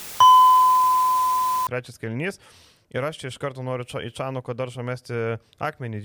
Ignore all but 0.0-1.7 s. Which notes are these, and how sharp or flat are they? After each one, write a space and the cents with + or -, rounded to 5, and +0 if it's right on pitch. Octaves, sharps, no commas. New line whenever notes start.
B5 +45